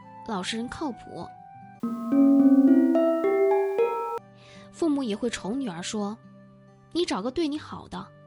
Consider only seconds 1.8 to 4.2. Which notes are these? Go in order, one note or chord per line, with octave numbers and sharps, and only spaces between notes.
A#3
C#4
C4
E4
E5
G4
G#5
A#4